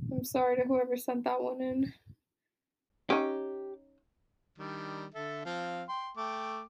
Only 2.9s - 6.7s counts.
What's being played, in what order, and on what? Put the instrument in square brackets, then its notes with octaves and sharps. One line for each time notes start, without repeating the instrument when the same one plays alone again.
[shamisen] C#4 D#4 [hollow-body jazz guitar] G4
[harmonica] D#3 G3 D4
D3 A4 E5
F3 C4 F5
G5 C6
A3 G5 D6